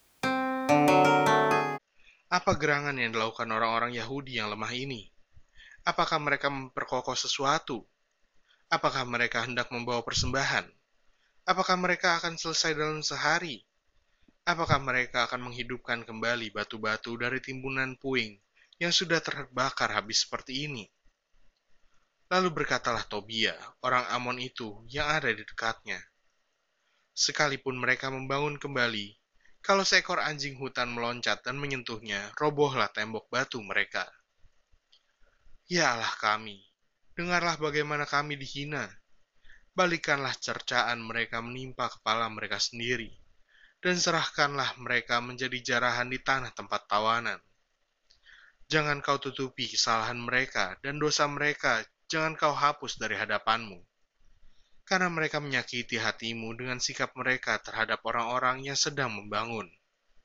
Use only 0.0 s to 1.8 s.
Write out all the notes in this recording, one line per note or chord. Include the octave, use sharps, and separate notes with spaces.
C4
D3
F#3
A#4
A3
G#4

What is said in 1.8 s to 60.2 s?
Apa gerangan yang dilakukan orang-orang Yahudi yang lemah ini? Apakah mereka memperkokoh sesuatu? Apakah mereka hendak membawa persembahan? Apakah mereka akan selesai dalam sehari? Apakah mereka akan menghidupkan kembali batu-batu dari timbunan puing yang sudah terbakar habis seperti ini? Lalu berkatalah Tobia, orang Amon itu yang ada di dekatnya, sekalipun mereka membangun kembali, kalau seekor anjing hutan meloncat dan menyentuhnya, robohlah tembok batu mereka. Ya Allah kami, dengarlah bagaimana kami dihina. Balikanlah cercaan mereka menimpa kepala mereka sendiri, dan serahkanlah mereka menjadi jarahan di tanah tempat tawanan. Jangan kau tutupi kesalahan mereka dan dosa mereka, jangan kau hapus dari hadapanmu karena mereka menyakiti hatimu dengan sikap mereka terhadap orang-orang yang sedang membangun.